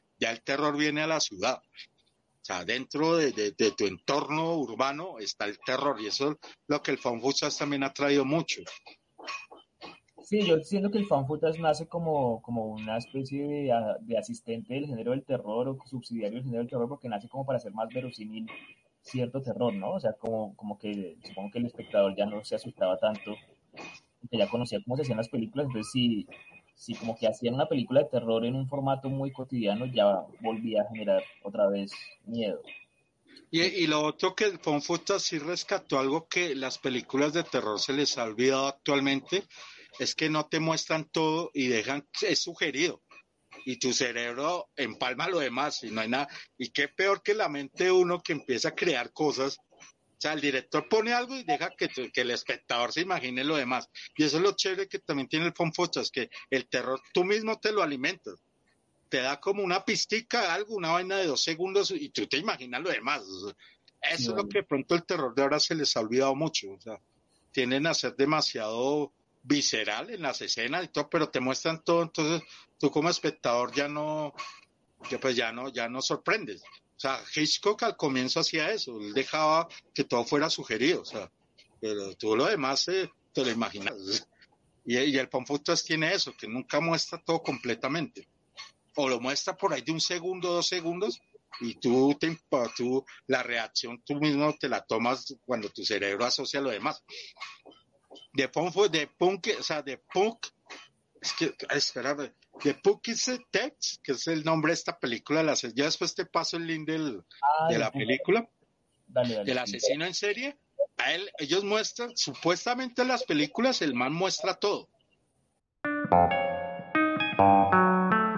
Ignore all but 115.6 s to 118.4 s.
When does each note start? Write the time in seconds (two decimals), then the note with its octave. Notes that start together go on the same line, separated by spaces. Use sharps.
115.85 D4
116.12 F2
116.31 C#5
116.95 D#4
117.20 G#5
117.39 G2
117.72 F#3
118.12 A3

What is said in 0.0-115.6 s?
ya el terror viene a la ciudad. O sea, dentro de, de, de tu entorno urbano está el terror y eso es lo que el Footage también ha traído mucho. Sí, yo siento que el fan footage nace como, como una especie de, de asistente del género del terror o subsidiario del género del terror porque nace como para hacer más verosímil cierto terror, ¿no? O sea, como, como que supongo que el espectador ya no se asustaba tanto, que ya conocía cómo se hacían las películas, entonces si, si como que hacían una película de terror en un formato muy cotidiano, ya volvía a generar otra vez miedo. Y, y lo otro que el Found Footage sí rescató algo que las películas de terror se les ha olvidado actualmente, es que no te muestran todo y dejan, es sugerido. Y tu cerebro empalma lo demás y no hay nada. Y qué peor que la mente de uno que empieza a crear cosas. O sea, el director pone algo y deja que, el espectador se imagine lo demás. Y eso es lo chévere que también tiene el Found Footage, que el terror tú mismo te lo alimentas. Te da como una pistica, algo, una vaina de dos segundos y tú te imaginas lo demás. O sea, Eso Sí, es lo que de pronto el terror de ahora se les ha olvidado mucho. O sea, tienden a ser demasiado visceral en las escenas y todo, pero te muestran todo, entonces tú como espectador ya no, ya pues ya no, ya no sorprendes. O sea, Hitchcock al comienzo hacía eso, él dejaba que todo fuera sugerido, o sea, pero tú lo demás eh, te lo imaginas. Y, y el Panfutas tiene eso, que nunca muestra todo completamente. O lo muestra por ahí de un segundo, dos segundos, y tú, te, tú la reacción tú mismo te la tomas cuando tu cerebro asocia lo demás. De punk, de punk, o sea, de punk, es que, ay, espérame, is a text, que es el nombre de esta película, la, ya después te paso el link del, Ah, de la película, Dale, dale. del asesino en serie, a él, ellos muestran, supuestamente en las películas el man muestra todo,